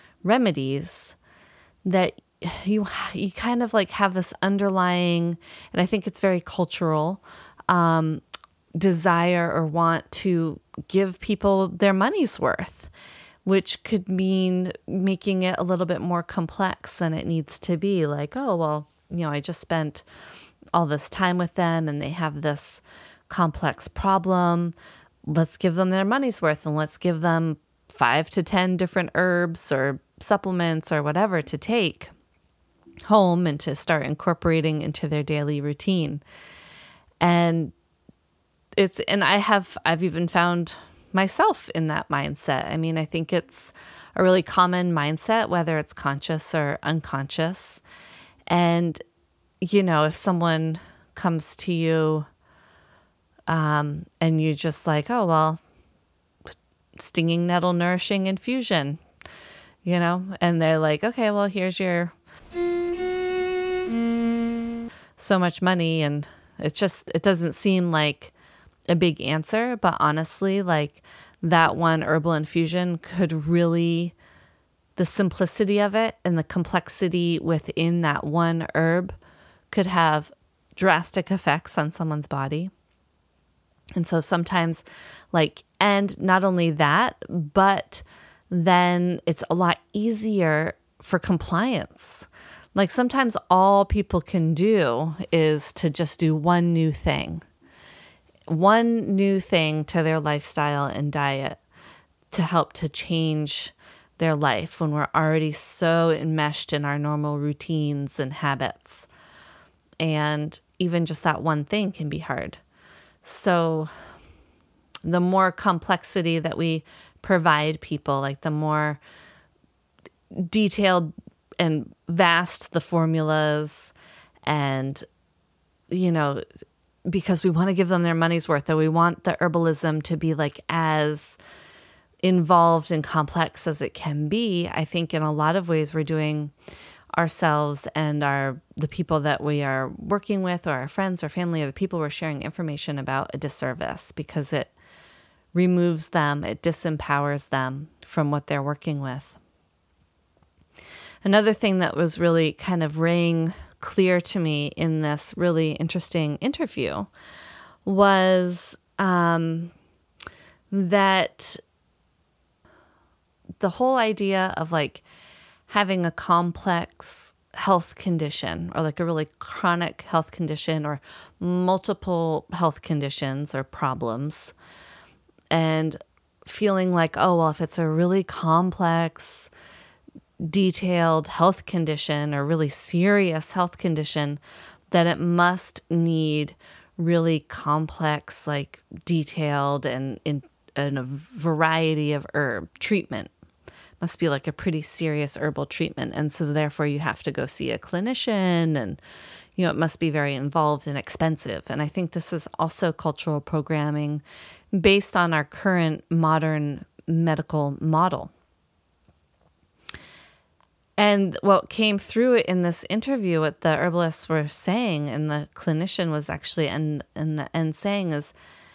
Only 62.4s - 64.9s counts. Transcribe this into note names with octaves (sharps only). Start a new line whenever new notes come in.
F4
F#4
A#3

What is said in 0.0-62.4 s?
remedies that you you kind of like have this underlying and I think it's very cultural um, desire or want to give people their money's worth which could mean making it a little bit more complex than it needs to be. Like oh well you know, I just spent all this time with them and they have this complex problem. Let's give them their money's worth and let's give them five to 10 different herbs or supplements or whatever to take home and to start incorporating into their daily routine. And it's, and I have, I've even found myself in that mindset. I mean, I think it's a really common mindset, whether it's conscious or unconscious. And, you know, if someone comes to you um, and you just like, oh, well, stinging nettle nourishing infusion, you know, and they're like, okay, well, here's your